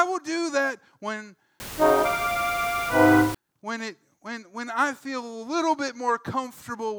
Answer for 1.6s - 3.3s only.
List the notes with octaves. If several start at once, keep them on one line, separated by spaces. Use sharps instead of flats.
C#3 F#3 D#4
F5 D6
G#2 C3 B4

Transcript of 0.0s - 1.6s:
will do that when,